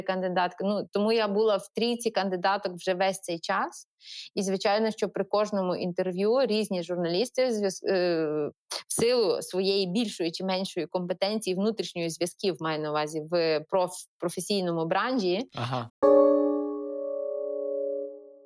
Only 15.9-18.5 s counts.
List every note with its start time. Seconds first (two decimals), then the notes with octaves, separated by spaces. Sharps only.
16.03 D4 G#4 C#5 D5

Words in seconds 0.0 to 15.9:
кандидатки. Ну тому я була в трійці кандидаток вже весь цей час. І, звичайно, що при кожному інтерв'ю різні журналісти е, в силу своєї більшої чи меншої компетенції внутрішньої зв'язків маю на увазі в проф, професійному бранжі, ага.